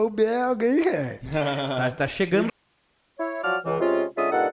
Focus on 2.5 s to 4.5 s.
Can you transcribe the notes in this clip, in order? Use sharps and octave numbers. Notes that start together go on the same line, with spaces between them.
E4 C#5
F3 F#3 F#4 D5 F6
C#2 E3
C3 G#3 C#4 F4
D3 G#3 C#4 F4 E5 D#6
G2 A#2 D#4 A4 F#5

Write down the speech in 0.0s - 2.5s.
o belga, hein? é. Tá, tá chegando